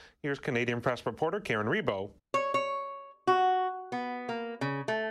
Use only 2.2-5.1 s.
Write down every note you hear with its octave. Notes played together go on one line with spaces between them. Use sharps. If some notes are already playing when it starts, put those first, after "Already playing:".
C#5
C#5
F#4
B3
A#3
C#3
A3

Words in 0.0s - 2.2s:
here's Canadian press reporter Karen Rebo